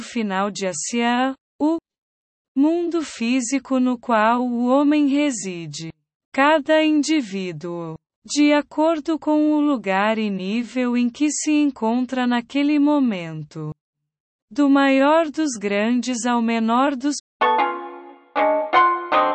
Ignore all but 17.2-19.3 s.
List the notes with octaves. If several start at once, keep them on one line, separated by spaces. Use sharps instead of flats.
B3 A4 C#6
C#4 F4
G#3 C#4 D4
F4 F#5 C6
D3 F#3 C4 D#5